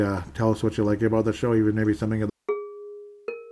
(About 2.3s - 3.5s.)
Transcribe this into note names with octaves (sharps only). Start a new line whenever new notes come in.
G#4
A#4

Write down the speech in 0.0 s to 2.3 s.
uh, tell us what you like about the show, even maybe something you'd